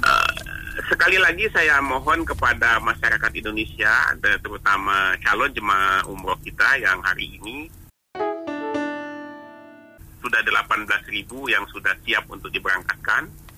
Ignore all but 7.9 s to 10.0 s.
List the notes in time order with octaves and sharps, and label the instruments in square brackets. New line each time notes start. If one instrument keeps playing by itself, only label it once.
[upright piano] F#4
[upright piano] E4 [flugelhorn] G#4
[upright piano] D4
[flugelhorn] A4
[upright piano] D4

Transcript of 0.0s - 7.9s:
Uh, sekali lagi saya mohon kepada masyarakat Indonesia, terutama calon jemaah umroh kita yang hari ini